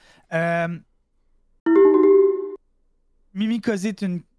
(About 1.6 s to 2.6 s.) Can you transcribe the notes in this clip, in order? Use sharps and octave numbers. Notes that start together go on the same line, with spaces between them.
E4
G4
D#4
F#4
G4